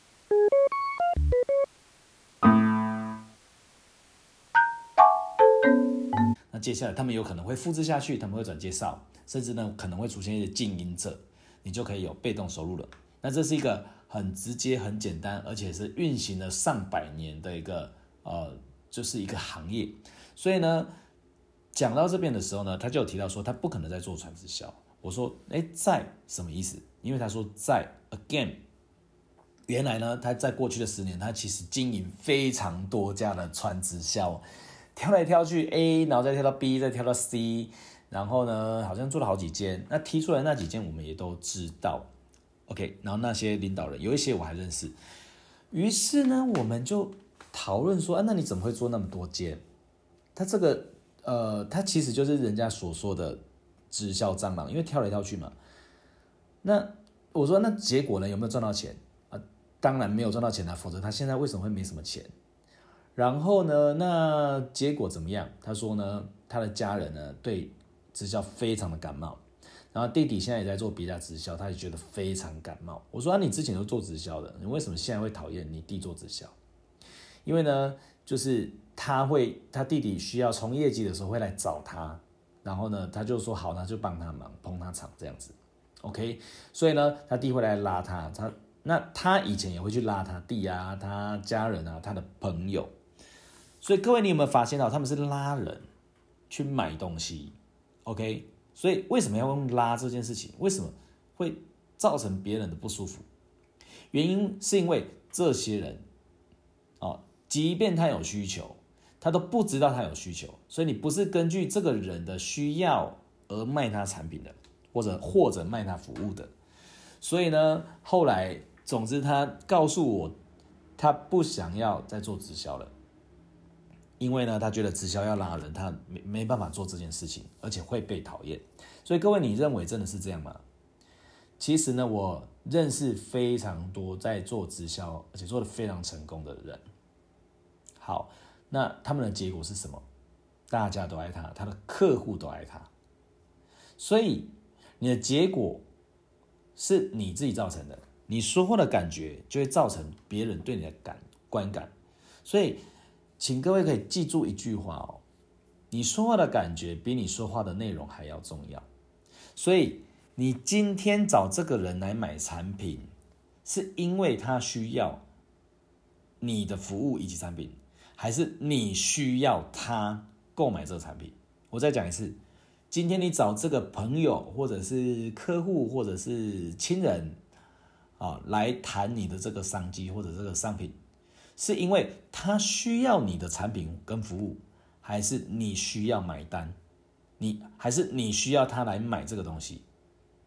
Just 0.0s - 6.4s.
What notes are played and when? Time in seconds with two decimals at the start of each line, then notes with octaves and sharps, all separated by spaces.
0.31 G#4
0.52 C#5
0.72 C#6
1.00 F5
1.17 D2
1.32 B4
1.49 C#5
2.43 A2 D#6
4.55 A#5 F#6 G6
4.98 E5 F#5 G#5 A5 C#6 D6
5.39 A4 C5 A5
5.63 B3 C#4 C#5 G6
6.13 G#2 A#3